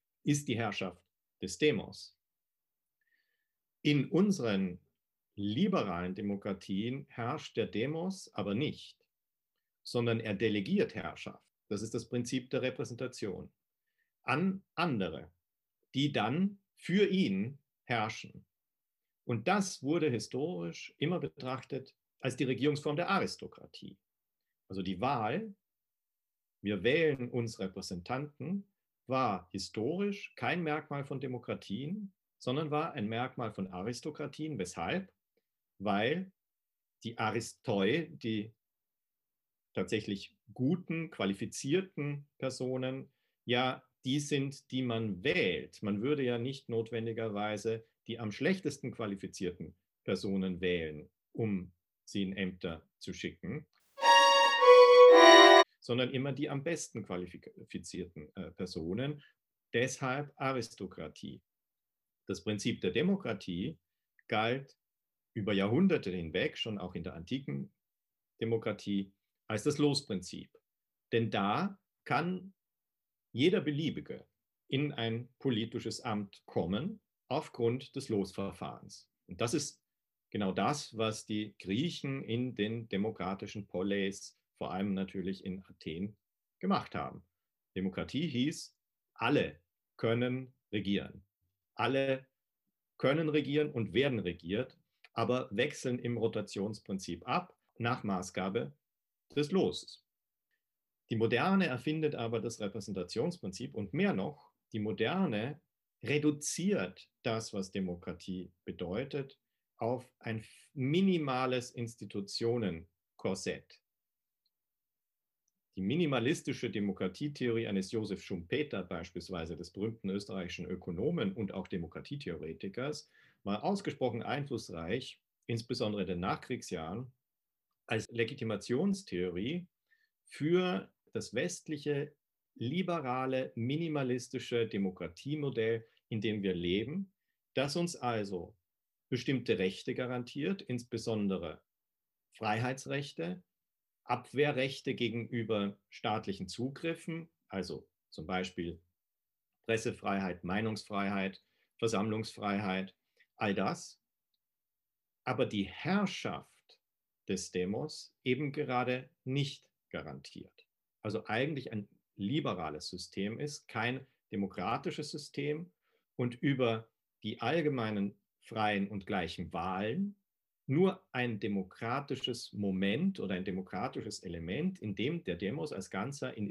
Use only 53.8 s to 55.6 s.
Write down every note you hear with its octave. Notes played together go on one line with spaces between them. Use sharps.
C#5 A#5
B4 C#6
E4 F4 G4 D5 F#5 A#6